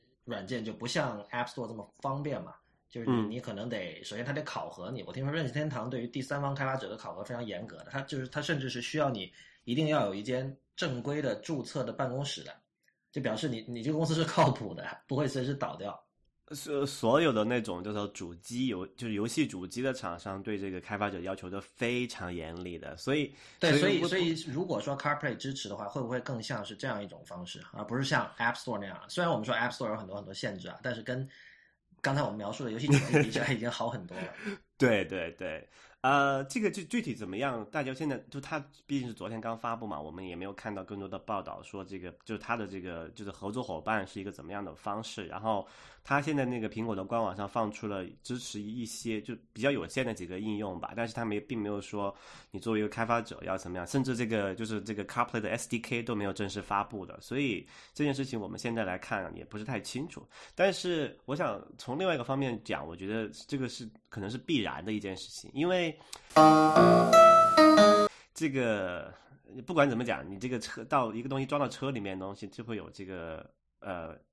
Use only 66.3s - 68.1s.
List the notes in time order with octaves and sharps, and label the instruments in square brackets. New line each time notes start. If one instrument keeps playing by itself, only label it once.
[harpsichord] D#3
A#1
E5
D#4
G#3